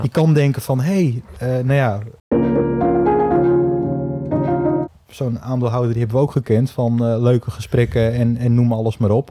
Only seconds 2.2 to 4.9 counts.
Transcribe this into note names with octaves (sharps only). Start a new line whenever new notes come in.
C#2 C#3 F3 A#3 A#4
A#3 A#4
C#2 C#3 F3 F4 F5
F5
G#4 G#5
G#5
D#2 C#3 F3 F4 F5
D#2 C#3 F3
D#2 C#3 F3 D#4 D#5
F4 F5
D#4 D#5